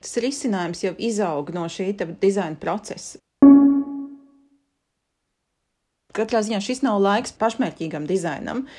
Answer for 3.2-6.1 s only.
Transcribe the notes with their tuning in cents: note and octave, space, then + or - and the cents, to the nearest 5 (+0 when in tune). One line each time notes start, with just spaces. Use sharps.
C#4 +25